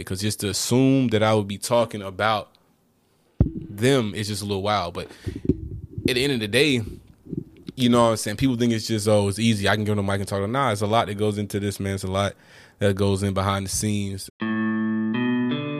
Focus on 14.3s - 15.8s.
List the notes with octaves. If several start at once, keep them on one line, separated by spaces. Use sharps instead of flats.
A2
B2
D3